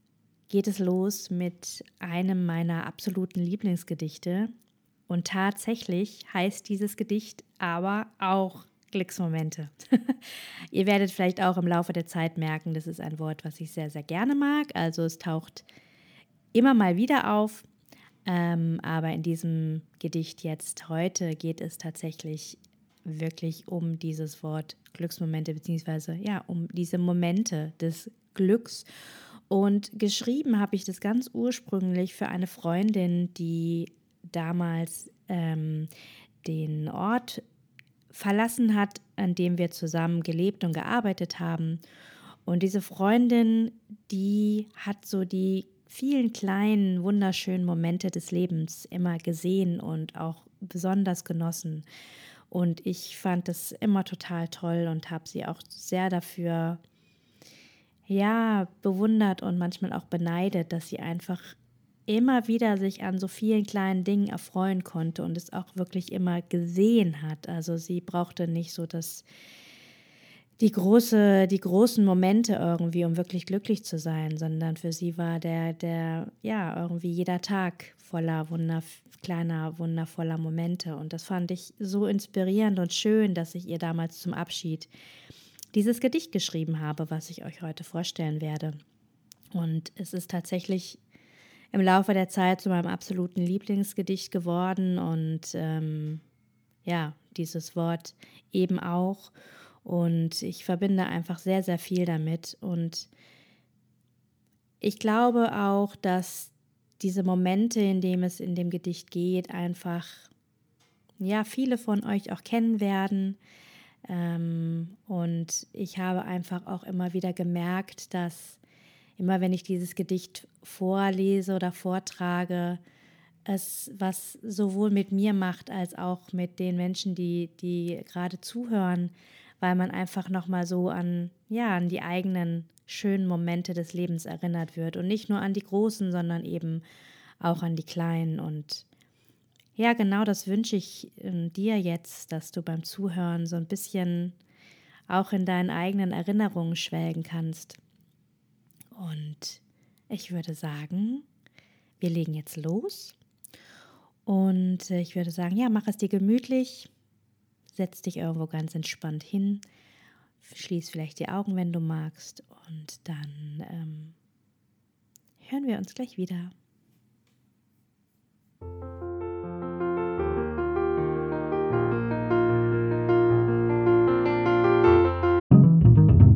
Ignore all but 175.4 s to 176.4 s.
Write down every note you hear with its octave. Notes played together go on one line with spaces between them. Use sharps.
C#3 F#3 G#3
E3
C2 A#2
G#1 D#3
F#1 B1 E2
E2 G#2 C3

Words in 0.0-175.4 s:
geht es los mit einem meiner absoluten Lieblingsgedichte. Und tatsächlich heißt dieses Gedicht aber auch Glücksmomente. Ihr werdet vielleicht auch im Laufe der Zeit merken, das ist ein Wort, was ich sehr, sehr gerne mag. Also es taucht immer mal wieder auf. Ähm, aber in diesem Gedicht jetzt heute geht es tatsächlich wirklich um dieses Wort Glücksmomente, beziehungsweise ja, um diese Momente des Glücks. Und geschrieben habe ich das ganz ursprünglich für eine Freundin, die damals ähm, den Ort verlassen hat, an dem wir zusammen gelebt und gearbeitet haben. Und diese Freundin, die hat so die vielen kleinen, wunderschönen Momente des Lebens immer gesehen und auch besonders genossen. Und ich fand das immer total toll und habe sie auch sehr dafür, ja, bewundert und manchmal auch beneidet, dass sie einfach immer wieder sich an so vielen kleinen Dingen erfreuen konnte und es auch wirklich immer gesehen hat. Also sie brauchte nicht so das die große, die großen Momente irgendwie, um wirklich glücklich zu sein, sondern für sie war der, der, ja, irgendwie jeder Tag voller wunder, kleiner, wundervoller Momente. Und das fand ich so inspirierend und schön, dass ich ihr damals zum Abschied dieses Gedicht geschrieben habe, was ich euch heute vorstellen werde. Und es ist tatsächlich im Laufe der Zeit zu meinem absoluten Lieblingsgedicht geworden und ähm, ja, dieses Wort eben auch. Und ich verbinde einfach sehr, sehr viel damit. Und ich glaube auch, dass diese Momente, in denen es in dem Gedicht geht, einfach, ja, viele von euch auch kennen werden. Ähm, und ich habe einfach auch immer wieder gemerkt, dass immer wenn ich dieses Gedicht vorlese oder vortrage, es was sowohl mit mir macht als auch mit den Menschen, die, die gerade zuhören, weil man einfach nochmal so an, ja, an die eigenen schönen Momente des Lebens erinnert wird und nicht nur an die großen, sondern eben auch an die kleinen. Und ja, genau das wünsche ich ähm, dir jetzt, dass du beim Zuhören so ein bisschen auch in deinen eigenen Erinnerungen schwelgen kannst. Und ich würde sagen, wir legen jetzt los. Und ich würde sagen, ja, mach es dir gemütlich. Setz dich irgendwo ganz entspannt hin. Schließ vielleicht die Augen, wenn du magst. Und dann ähm, hören wir uns gleich wieder.